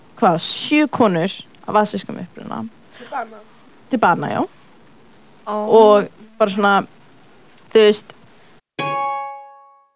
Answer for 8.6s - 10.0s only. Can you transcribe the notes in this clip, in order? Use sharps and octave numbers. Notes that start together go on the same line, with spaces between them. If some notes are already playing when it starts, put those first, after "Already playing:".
C#5 G#5